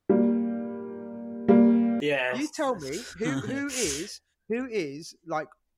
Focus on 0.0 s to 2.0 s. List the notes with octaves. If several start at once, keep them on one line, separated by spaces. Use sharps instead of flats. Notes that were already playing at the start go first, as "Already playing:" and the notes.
G3 A#3
G3 A#3